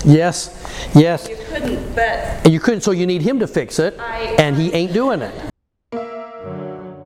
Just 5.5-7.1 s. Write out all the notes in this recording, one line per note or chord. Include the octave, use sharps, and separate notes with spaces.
A#3 E5
F#2 D3 F#3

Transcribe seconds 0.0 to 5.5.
Yes. Yes. You couldn't, but And you couldn't, so you need him to fix it, I- and he ain't doing it.